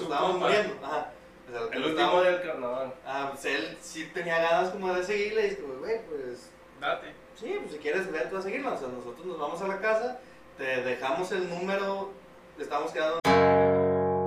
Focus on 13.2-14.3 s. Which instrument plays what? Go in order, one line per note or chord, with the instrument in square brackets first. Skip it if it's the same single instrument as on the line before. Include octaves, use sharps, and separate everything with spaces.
[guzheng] F#2 C#3 G#3 E4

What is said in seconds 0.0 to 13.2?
Su estábamos muriendo. Ajá. O sea, El último estábamos- día del carnaval. Ah, pues él sí tenía ganas como de seguirle y como, güey, pues Date. sí, pues si quieres ver tú a seguirla. O sea, nosotros nos vamos a la casa, te dejamos el número, estamos quedando